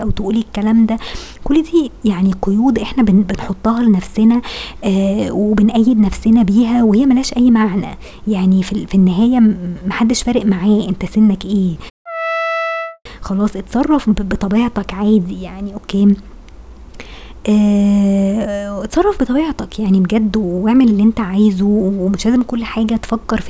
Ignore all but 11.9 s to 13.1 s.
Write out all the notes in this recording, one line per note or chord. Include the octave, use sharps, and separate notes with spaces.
E5